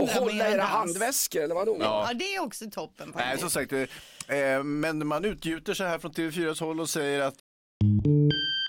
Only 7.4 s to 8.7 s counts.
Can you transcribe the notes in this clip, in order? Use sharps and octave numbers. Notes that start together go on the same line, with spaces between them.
G#2
D3
G6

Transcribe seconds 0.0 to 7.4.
Och hålla era dans. handväskor eller vadå? Ja det är också toppen. Nej, som sagt, eh, men man utgjuter sig här från TV4s håll och säger att